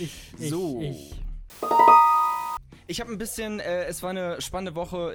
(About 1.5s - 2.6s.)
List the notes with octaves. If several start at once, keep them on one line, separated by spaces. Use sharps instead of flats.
D#6
A#5
B5
D#6